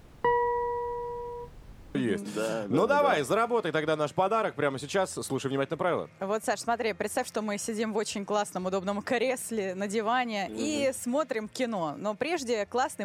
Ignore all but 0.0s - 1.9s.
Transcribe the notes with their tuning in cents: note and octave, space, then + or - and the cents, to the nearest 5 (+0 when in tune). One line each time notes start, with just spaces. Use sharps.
A#4 +40 B5 -35